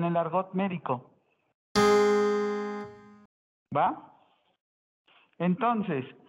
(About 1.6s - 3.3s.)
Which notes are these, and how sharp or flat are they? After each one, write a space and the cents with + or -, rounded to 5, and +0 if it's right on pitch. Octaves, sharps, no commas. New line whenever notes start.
G#3 -5 C4 +0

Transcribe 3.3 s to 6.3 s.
¿Va? Entonces,